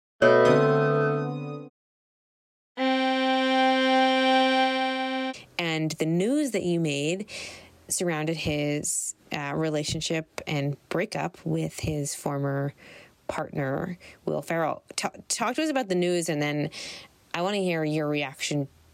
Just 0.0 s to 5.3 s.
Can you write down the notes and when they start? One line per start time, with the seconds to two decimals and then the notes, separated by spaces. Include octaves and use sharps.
0.22 B2 A3 C#5
0.45 D3 B3 C4 D#6
2.78 C4 G5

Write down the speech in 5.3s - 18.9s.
and the news that you made surrounded his uh, relationship and breakup with his former partner, Will Ferrell. Ta- talk to us about the news, and then I want to hear your reaction.